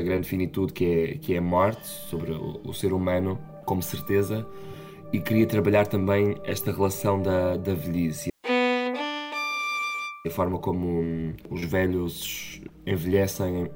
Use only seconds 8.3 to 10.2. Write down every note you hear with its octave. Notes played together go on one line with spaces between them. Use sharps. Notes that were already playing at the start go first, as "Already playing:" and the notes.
B3
D4
D6